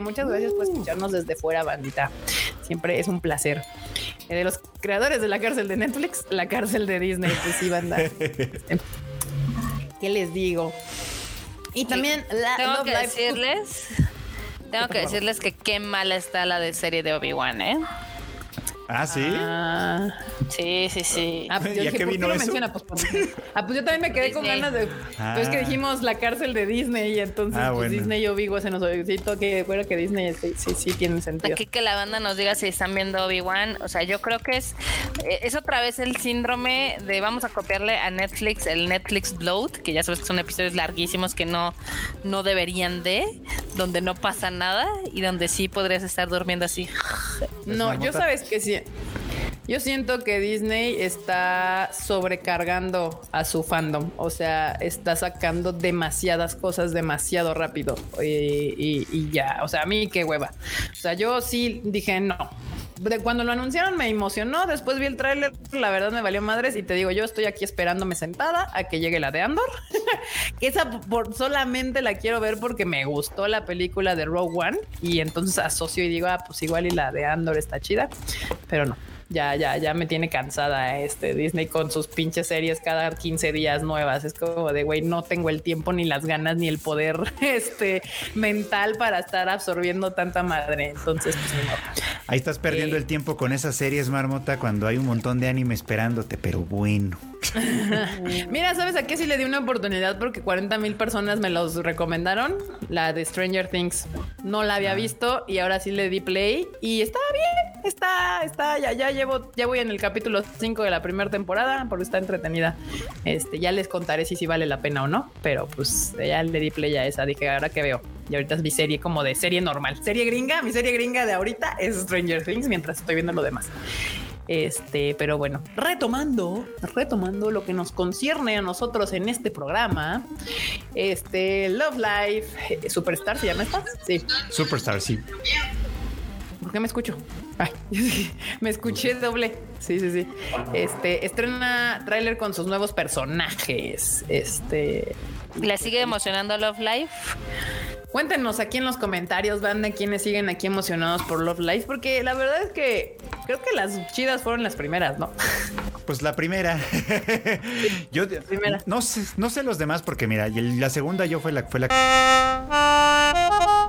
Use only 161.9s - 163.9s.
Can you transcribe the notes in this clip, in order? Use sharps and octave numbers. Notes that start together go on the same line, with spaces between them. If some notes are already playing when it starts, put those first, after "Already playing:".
Already playing: C4
D4
F4
G#4
F4
G#4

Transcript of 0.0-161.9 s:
Muchas gracias por escucharnos desde fuera, bandita. Siempre es un placer. Eh, De los creadores de la cárcel de Netflix, la cárcel de Disney, pues sí, banda. ¿Qué les digo? Y también la Tengo Love que Live- decirles. Tengo que decirles que qué mala está la de serie de Obi-Wan, ¿eh? Ah, sí. Ah, Sí, sí, sí. ah, pues yo ¿Ya dije, que ¿por qué vino lo eso? menciona? Pues, ah, pues yo también me quedé con Disney. ganas de. Ah. Pues que dijimos la cárcel de Disney y entonces Ah, pues bueno. Disney y Obi-Wan se nos olvidó que bueno que Disney sí, sí, sí tiene sentido. Aquí que la banda nos diga si están viendo Obi-Wan. O sea, yo creo que es, eh, es otra vez el síndrome de vamos a copiarle a Netflix el Netflix Bloat, que ya sabes que son episodios larguísimos que no, no deberían de, donde no pasa nada y donde sí podrías estar durmiendo así. No, yo marmota. sabes que sí. Yo siento que Disney está sobrecargando a su fandom, o sea, está sacando demasiadas cosas demasiado rápido. Y, y ya, o sea, a mí qué hueva. O sea, yo sí dije no, de cuando lo anunciaron me emocionó. Después vi el tráiler, la verdad me valió madres y te digo, yo estoy aquí esperándome sentada a que llegue la de Andor, esa por, solamente la quiero ver porque me gustó la película de Rogue One y entonces asocio y digo, ah, pues igual y la de Andor está chida, pero no. Ya, ya, ya me tiene cansada este Disney con sus pinches series cada 15 días nuevas. Es como de güey, no tengo el tiempo, ni las ganas, ni el poder este mental para estar absorbiendo tanta madre. Entonces, pues Ahí estás perdiendo el tiempo con esas series, Marmota, cuando hay un montón de anime esperándote, pero bueno. Mira, ¿sabes a qué sí le di una oportunidad? Porque 40 mil personas me los recomendaron. La de Stranger Things. No la había ah. visto y ahora sí le di play y está bien. Está, está, ya, ya llevo, ya voy en el capítulo 5 de la primera temporada porque está entretenida. Este, ya les contaré si vale la pena o no, pero pues ya le di play a esa. Dije, ahora que veo. Y ahorita es mi serie como de serie normal. Serie gringa, mi serie gringa de ahorita es Stranger Things mientras estoy viendo lo demás. Este, pero bueno, retomando, retomando lo que nos concierne a nosotros en este programa, este Love Life eh, Superstar se llama esta. Sí, Superstar, sí. ¿Por qué me escucho? Ay, me escuché doble. Sí, sí, sí. Este estrena tráiler con sus nuevos personajes. Este. ¿Le sigue emocionando Love Life? Cuéntenos aquí en los comentarios, banda, quienes siguen aquí emocionados por Love Life, porque la verdad es que creo que las chidas fueron las primeras, ¿no? Pues la primera. yo primera. No, sé, no sé los demás porque mira, la segunda yo fue la, fue la